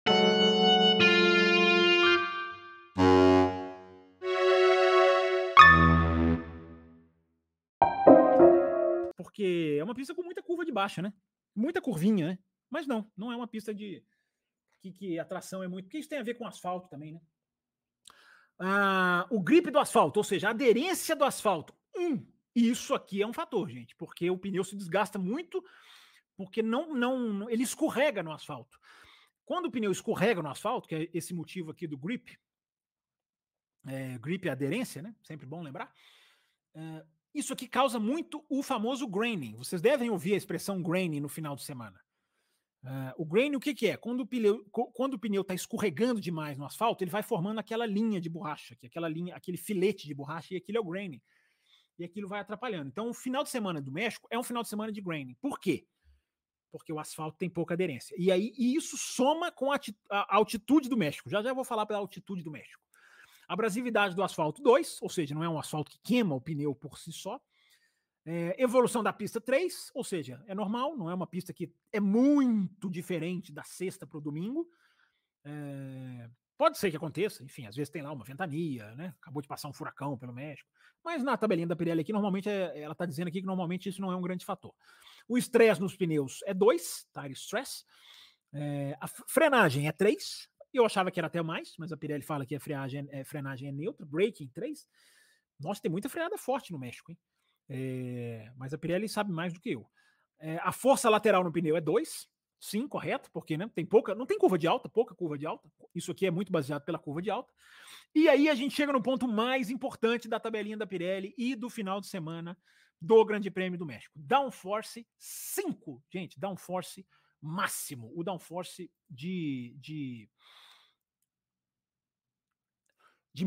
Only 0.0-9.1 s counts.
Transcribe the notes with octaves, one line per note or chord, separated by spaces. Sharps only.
F#3 G#3 A4 F#5
F4
D6 G6
F#2
F#4 C#5 E5
E2 C#6 D#6 A6
G5
C4 D#4 E4 C5 D#5 F#5
F4 C#5 D#5 E5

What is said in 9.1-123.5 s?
porque é uma pista com muita curva de baixa, né? Muita curvinha, né? Mas não, não é uma pista de, que, que a tração é muito. Porque isso tem a ver com asfalto também, né? Ah, o grip do asfalto, ou seja, a aderência do asfalto. Hum, isso aqui é um fator, gente, porque o pneu se desgasta muito, porque não, não, ele escorrega no asfalto. Quando o pneu escorrega no asfalto, que é esse motivo aqui do grip, é, grip é aderência, né? Sempre bom lembrar. É, isso aqui causa muito o famoso graining. Vocês devem ouvir a expressão graining no final de semana. Uh, o grain, o que, que é? Quando o, pneu, quando o pneu está escorregando demais no asfalto, ele vai formando aquela linha de borracha, que é aquela linha, aquele filete de borracha, e aquilo é o grain. E aquilo vai atrapalhando. Então, o final de semana do México é um final de semana de grain. Por quê? Porque o asfalto tem pouca aderência. E aí e isso soma com a, a altitude do México. Já já vou falar pela altitude do México. Abrasividade do asfalto 2, ou seja, não é um asfalto que queima o pneu por si só. É, evolução da pista 3, ou seja, é normal, não é uma pista que é muito diferente da sexta para o domingo. É, pode ser que aconteça, enfim, às vezes tem lá uma ventania, né? Acabou de passar um furacão pelo México. Mas na tabelinha da Pirelli aqui, normalmente, é, ela está dizendo aqui que normalmente isso não é um grande fator. O estresse nos pneus é 2, tire stress. É, a frenagem é 3. Eu achava que era até mais, mas a Pirelli fala que a frenagem é, frenagem é neutra. Braking 3. Nossa, tem muita freada forte no México, hein? É, mas a Pirelli sabe mais do que eu. É, a força lateral no pneu é 2, sim, correto, porque né, tem pouca, não tem curva de alta, pouca curva de alta. Isso aqui é muito baseado pela curva de alta. E aí a gente chega no ponto mais importante da tabelinha da Pirelli e do final de semana do Grande Prêmio do México. Downforce 5, gente, downforce máximo, o downforce de, de, de